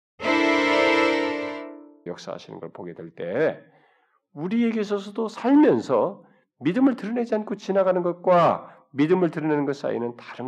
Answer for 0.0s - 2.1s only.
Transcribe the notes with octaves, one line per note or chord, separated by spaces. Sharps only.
D4 E4 A4 A#4 C5 D5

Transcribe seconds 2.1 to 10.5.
역사하시는 걸 보게 될때 우리에게 있어서도 살면서 믿음을 드러내지 않고 지나가는 것과 믿음을 드러내는 것 사이는 다른